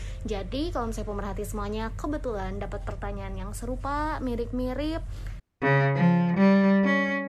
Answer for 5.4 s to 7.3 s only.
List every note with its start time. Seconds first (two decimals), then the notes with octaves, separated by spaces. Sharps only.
5.62 C#3
5.95 F3
6.37 G3
6.85 C#4